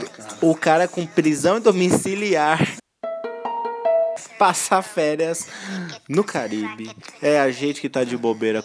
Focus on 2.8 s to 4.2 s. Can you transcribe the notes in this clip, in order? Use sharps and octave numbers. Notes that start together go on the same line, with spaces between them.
E5
A#4
A#5
A#4
E5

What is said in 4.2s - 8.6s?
passar férias no Caribe. É a gente que tá de bobeira.